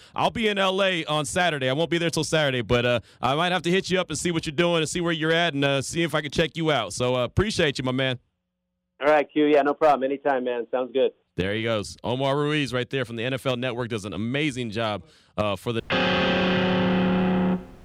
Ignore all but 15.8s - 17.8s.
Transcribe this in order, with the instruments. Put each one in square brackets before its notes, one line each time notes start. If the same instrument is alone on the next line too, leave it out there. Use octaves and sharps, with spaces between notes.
[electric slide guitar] F#3 C4 F#4 G#4 C5 C#5